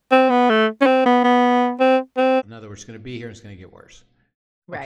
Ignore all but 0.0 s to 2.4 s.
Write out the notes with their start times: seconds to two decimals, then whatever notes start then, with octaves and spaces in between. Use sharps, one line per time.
0.12 C4
0.30 B3
0.50 A3
0.81 C#4
0.86 C4
1.06 B3
1.24 B3
1.80 C4
2.17 C4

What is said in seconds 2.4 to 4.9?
In other words, it's going to be here. and It's going to get worse. Right.